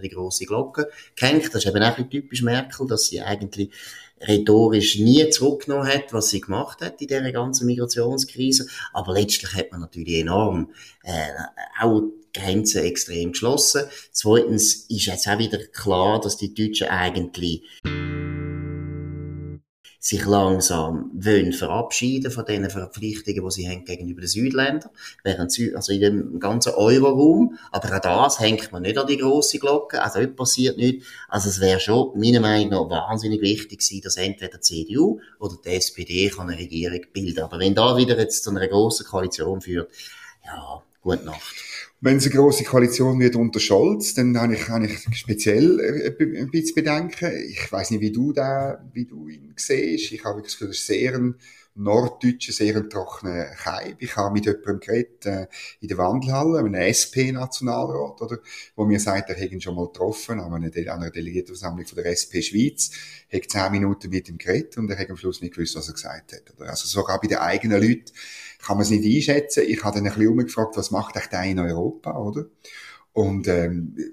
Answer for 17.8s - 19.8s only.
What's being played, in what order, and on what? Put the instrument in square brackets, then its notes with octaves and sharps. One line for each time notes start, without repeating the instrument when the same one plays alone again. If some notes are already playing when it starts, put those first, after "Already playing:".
[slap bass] F2 D3